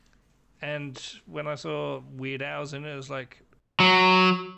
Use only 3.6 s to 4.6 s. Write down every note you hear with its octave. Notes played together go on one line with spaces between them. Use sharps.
F#3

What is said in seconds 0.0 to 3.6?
and when I saw Weird Al's in it, I was like,